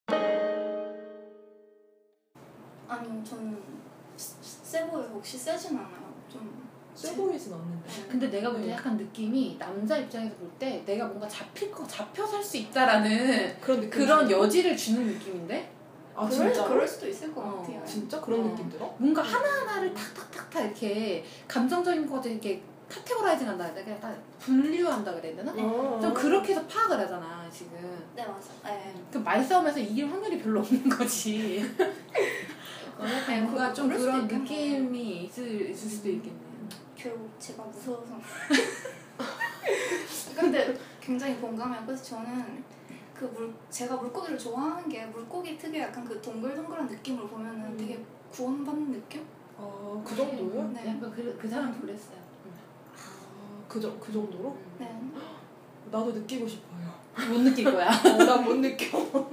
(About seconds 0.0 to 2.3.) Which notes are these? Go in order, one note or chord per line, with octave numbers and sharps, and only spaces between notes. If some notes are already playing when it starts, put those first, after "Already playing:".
A3 C4 D#4 G#4 D#5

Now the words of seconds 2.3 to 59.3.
아니요 저는 세- 세 보여 혹시 세진 않아요. 좀쎄 보이진 않는데. 네. 근데 내가 볼때 네. 약간 느낌이 남자 입장에서 볼때 내가 뭔가 잡힐 거 잡혀 살수 있다라는 그런. 그런 여지를 주는 느낌인데 아 그럴, 진짜. 그럴 수도 있을 것 어, 같아요. 진짜 그런 어. 느낌 들어? 뭔가 하나하나를 탁탁탁탁 이렇게 감정적인 것들 이렇게 categorizing 한다 그래야 되나? 약간 분류한다 그래야 되나? 어. 좀 그렇게 해서 파악을 하잖아 지금 네 맞아. 네. 그 말싸움에서 이길 확률이 별로 없는 거지 네, 뭔가 그- 좀 그런. 느낌이 있을, 있을 수도 있겠네 결국 제가 무서워서. 근데 굉장히 공감해요. 그래서 저는 그물 제가 물고기를 좋아하는 게 물고기 특유의 약간 그 동글동글한 느낌을 보면은 음. 되게 구원받는 느낌? 아, 그 정도요? 네. 약간 그, 그 사람도 그랬어요 아, 그, 정- 그 정도로? 네. 나도 느끼고 싶어요. 못 느낄 거야 어, 난못 느껴.